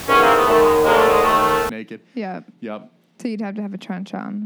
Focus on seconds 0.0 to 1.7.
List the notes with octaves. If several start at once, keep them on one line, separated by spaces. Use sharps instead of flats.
E2 C3 D#3 B3 C#4
A#3 C4
A3 B3
F#2 D#3 A3
G#3
D#2 D3 G#3 A#3
A3
G#3
D#2 D#3 A3